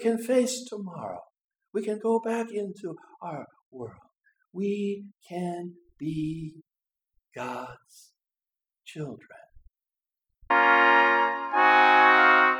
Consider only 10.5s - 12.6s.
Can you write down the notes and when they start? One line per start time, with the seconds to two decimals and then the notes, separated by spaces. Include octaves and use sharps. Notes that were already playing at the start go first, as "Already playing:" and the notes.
Already playing: A#3 C#4 F4 A#5
11.53 C4 D#4 F#4 G#5
12.15 F5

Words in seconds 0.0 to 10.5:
can face tomorrow. We can go back into our world. We can be God's children.